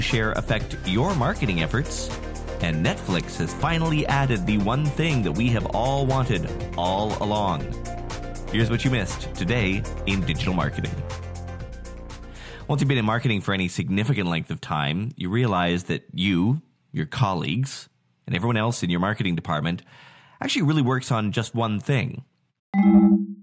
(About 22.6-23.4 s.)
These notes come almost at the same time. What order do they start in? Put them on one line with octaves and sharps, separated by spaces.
G3 G#3 E4